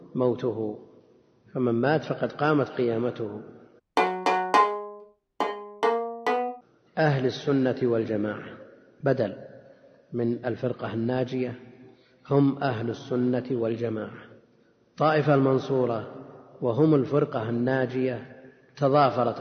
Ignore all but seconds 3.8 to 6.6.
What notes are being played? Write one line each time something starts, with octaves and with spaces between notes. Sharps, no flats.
F#3
F#3
G#3
G#3
A#3
B3